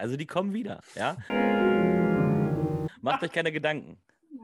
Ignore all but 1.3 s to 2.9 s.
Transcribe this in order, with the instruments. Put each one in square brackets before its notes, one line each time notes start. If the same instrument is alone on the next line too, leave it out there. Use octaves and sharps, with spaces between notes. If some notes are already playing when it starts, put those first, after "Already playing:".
Already playing: [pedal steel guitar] G#3 C#4 F4 A#4 [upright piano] B3
[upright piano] C4
F#3
F3
E3
D3
D#3
D#3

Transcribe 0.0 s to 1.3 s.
Also die kommen wieder, ja.